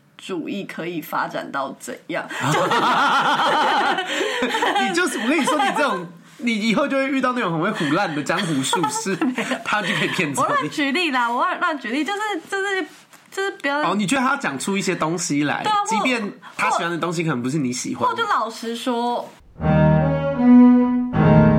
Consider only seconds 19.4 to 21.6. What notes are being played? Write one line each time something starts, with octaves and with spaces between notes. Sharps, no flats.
D#2 D#3 G3
C#4
B3
A#1 E2 D#3 G#3 A3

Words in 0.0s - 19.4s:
主义可以发展到怎样，你就是我跟你说，你这种你以后就会遇到那种很会唬烂的江湖术士，他就可以骗走我乱举例啦，我乱乱举例，就是就是就是不要哦，你觉得他要讲出一些东西来，即便他喜欢的东西可能不是你喜欢，我就老实说。